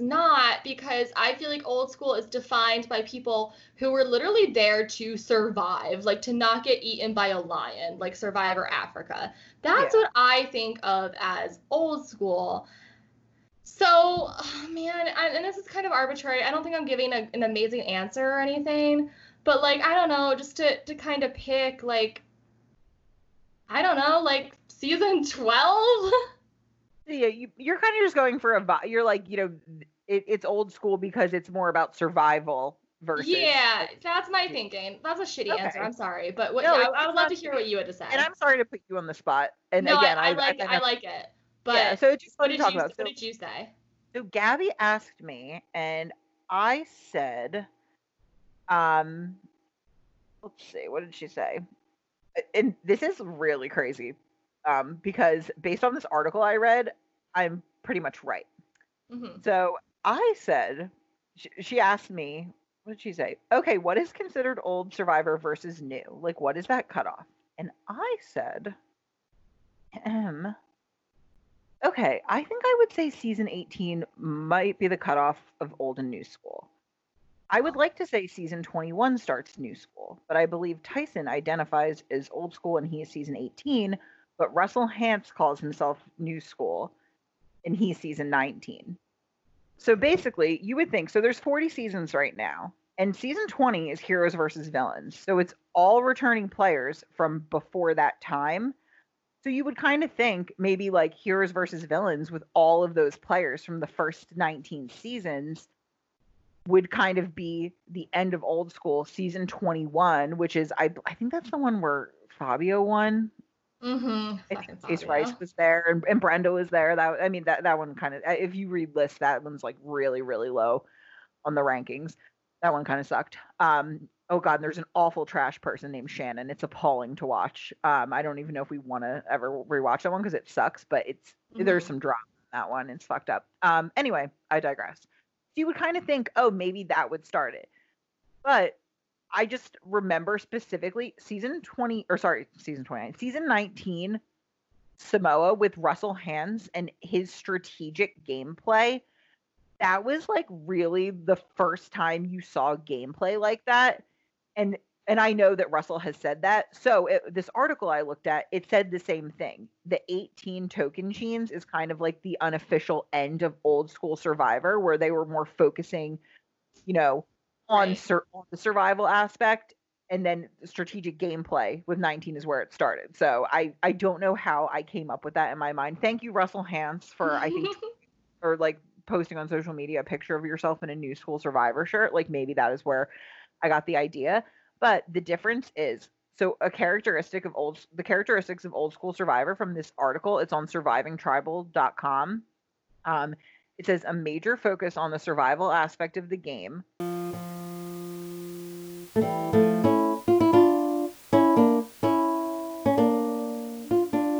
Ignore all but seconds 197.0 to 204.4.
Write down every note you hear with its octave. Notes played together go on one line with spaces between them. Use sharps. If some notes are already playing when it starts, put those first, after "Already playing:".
Already playing: F3
F3
A3
E3 G3
F3 A3
C#4 E4
F4
E4
D4 F4
C#4 E4
A#3 D4
C#4 E4
C#4
A#3 D4
F4
D4 F4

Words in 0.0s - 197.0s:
not because i feel like old school is defined by people who were literally there to survive like to not get eaten by a lion like survivor africa. That's Yeah. what i think of as old school so, oh, man, I, and this is kind of arbitrary. I don't think I'm giving a, an amazing answer or anything, but like I don't know, just to to kind of pick like I don't know, like season 12. yeah you, you're kind of just going for a you're like you know it, it's old school because it's more about survival versus yeah, that's my thinking. That's a shitty Okay. answer. I'm sorry, but what, No, yeah, I, I would love to hear what you had to say. and i'm sorry to put you on the spot and no, again I, I I, like I of- like it. But yeah so it's just what fun to did talk you about what so, did you say? so gabby asked me and i said um let's see what did she say and this is really crazy um because based on this article i read i'm pretty much right hmm So I said, she, she asked me, what did she say? Okay, what is considered old Survivor versus new? Like, what is that cutoff? And I said, um, okay, I think I would say season 18 might be the cutoff of old and new school. I would like to say season 21 starts new school, but I believe Tyson identifies as old school and he is season 18, but Russell Hantz calls himself new school and he's season 19. So basically, you would think so there's 40 seasons right now, and season 20 is heroes versus villains. So it's all returning players from before that time. So you would kind of think maybe like heroes versus villains with all of those players from the first 19 seasons would kind of be the end of old school season 21, which is I I think that's the one where Fabio won. Mm-hmm. I think Chase Rice was there and, and Brenda was there. That I mean that that one kind of if you read list that one's like really really low on the rankings. That one kind of sucked. Um oh god, there's an awful trash person named Shannon. It's appalling to watch. Um I don't even know if we want to ever rewatch that one because it sucks, but it's there's Mhm. some drama in that one. It's fucked up. Um anyway, I digress. So you would kind of think, oh, maybe that would start it. But I just remember specifically season 20 or sorry, season 29, season 19 Samoa with Russell Hantz and his strategic gameplay. That was like really the first time you saw gameplay like that. And and I know that Russell has said that. So it, this article I looked at, it said the same thing. The 18 Tocantins is kind of like the unofficial end of old school Survivor, where they were more focusing, you know, on, Right. sur- on the survival aspect, and then strategic gameplay with 19 is where it started. So I I don't know how I came up with that in my mind. Thank you, Russell Hantz, for I think or like posting on social media a picture of yourself in a new school survivor shirt. Like maybe that is where I got the idea. But the difference is so a characteristic of old the characteristics of old school survivor from this article, it's on survivingtribal.com. Um, it says a major focus on the survival aspect of the game,